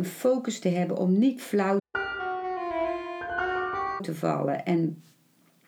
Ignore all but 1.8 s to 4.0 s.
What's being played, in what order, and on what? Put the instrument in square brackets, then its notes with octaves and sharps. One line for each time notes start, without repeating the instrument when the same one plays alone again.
[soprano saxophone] G4 [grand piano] F6
[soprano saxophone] F#4
F#4
F4
E4
F4
[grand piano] G6
F#6
[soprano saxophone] F#4 [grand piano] F6
[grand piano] D6
[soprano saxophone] G4 [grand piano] C#6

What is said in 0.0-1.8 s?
focus te hebben, om niet flauw